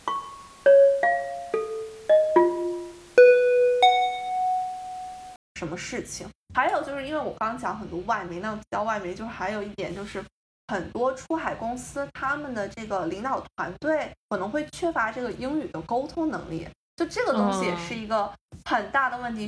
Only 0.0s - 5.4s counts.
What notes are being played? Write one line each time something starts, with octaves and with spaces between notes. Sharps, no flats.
C#6
C#5
F5
A4
D#5
F4
B4
F#5